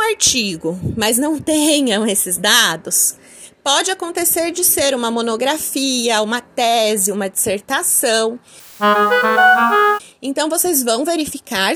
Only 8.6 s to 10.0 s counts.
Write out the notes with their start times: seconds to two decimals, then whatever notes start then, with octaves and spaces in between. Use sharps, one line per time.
8.82 G#3
8.95 G#4
9.11 B4
9.23 A3
9.37 F#5
9.56 A#3
9.71 G#4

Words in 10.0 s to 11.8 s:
Então, vocês vão verificar